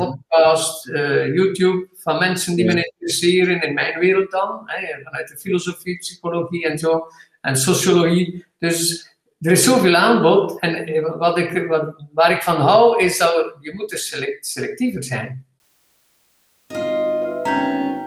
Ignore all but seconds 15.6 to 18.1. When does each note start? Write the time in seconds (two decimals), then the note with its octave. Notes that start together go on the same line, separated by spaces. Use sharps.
16.70 G#1 F4 D#5
17.22 B4 E5
17.45 G#1 D2 B3 C#4 G5 A#5 G6 B6